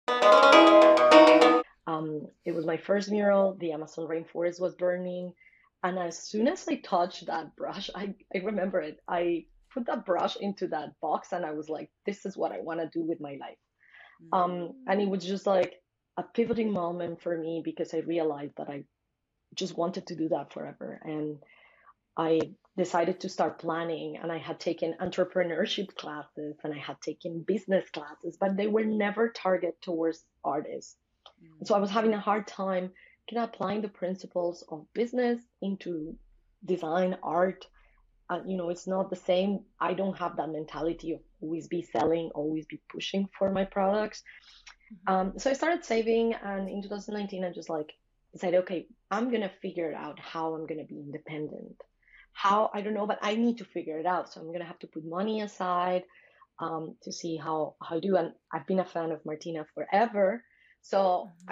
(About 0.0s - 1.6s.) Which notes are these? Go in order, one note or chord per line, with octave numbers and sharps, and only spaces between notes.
B3
G#3 B3
C#4
G#3
C#4
B2 E4 G#4
G#3
B2
B2
E3 D#4 F#4
E3
E3 B3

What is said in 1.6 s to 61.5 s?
Um, it was my first mural. The Amazon rainforest was burning. And as soon as I touched that brush, I, I remember it. I put that brush into that box and I was like, this is what I want to do with my life. Mm-hmm. Um, and it was just like, a pivoting moment for me because I realized that I just wanted to do that forever. And I decided to start planning and I had taken entrepreneurship classes and I had taken business classes, but they were never targeted towards artists. Mm-hmm. So I was having a hard time kind of applying the principles of business into design, art. Uh, you know, it's not the same. I don't have that mentality of always be selling, always be pushing for my products. Mm-hmm. Um, so I started saving, and in 2019, I just like decided, okay, I'm gonna figure out how I'm gonna be independent. How I don't know, but I need to figure it out. So I'm gonna have to put money aside um, to see how how I do. And I've been a fan of Martina forever, so mm-hmm.